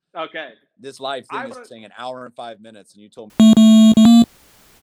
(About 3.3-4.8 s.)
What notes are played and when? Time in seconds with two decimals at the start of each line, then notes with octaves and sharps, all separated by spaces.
3.40 A3
3.57 A3
3.96 A3
4.05 A#3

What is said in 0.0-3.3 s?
Okay, this live thing is wanna- saying an hour and five minutes, and you told